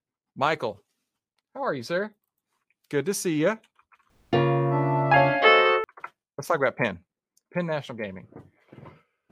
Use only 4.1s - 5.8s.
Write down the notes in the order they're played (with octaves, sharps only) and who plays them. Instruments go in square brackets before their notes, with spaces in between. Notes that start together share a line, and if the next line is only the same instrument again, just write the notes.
[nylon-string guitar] C#3 A#3 F4
[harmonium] D4 E5
[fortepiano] C#4 F5 G#5
[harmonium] F#4 C5 D#5 [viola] A4